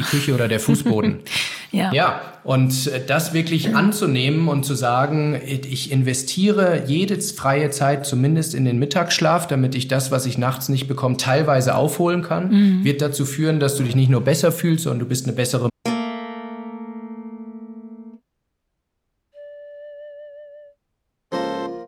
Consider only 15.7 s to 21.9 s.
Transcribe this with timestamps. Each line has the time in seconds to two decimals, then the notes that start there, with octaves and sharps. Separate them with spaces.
15.86 A3 A#3
19.34 D5
21.32 C#2 F3 A#3 F4 A4 A#4 C5 C6